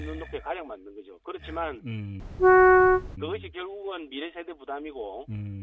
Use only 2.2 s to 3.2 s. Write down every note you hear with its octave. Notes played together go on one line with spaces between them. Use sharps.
F#4